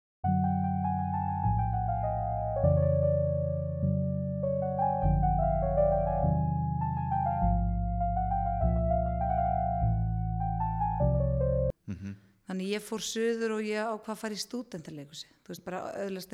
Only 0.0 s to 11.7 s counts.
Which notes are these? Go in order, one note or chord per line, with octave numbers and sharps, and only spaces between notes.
F#2 D3 F#3 F#5
G5
G5
G#5
G#5
A5
G#5
A#1 A2 F3 G#5
G5
F#5
F5
D#5
C#5
F2 C#3 E3 D5
C#5
D5
D5
F2 C#3 F#3
C#5
F#5
G5
G#5
G#1 F#2 D3 F3 G5
F#5
E5
F5
C#5
D5
G5
G#5
E2 C3 D#3 F#3
A5
G#5
G5
F5
A1 G#2 F3 F5
F5
F#5
G5
F5
C2 A#2 F3 E5
E5
F5
F5
G5
F#5
F5
F#5
A1 A2 E3
G5
A5
G#5
C2 C3 F3 D5
D5
C#5
C5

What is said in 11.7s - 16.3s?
-hmm. Þannig ég fór söður og ég ákvað að fara í stúdentarleikusi þú veist, bara öðlast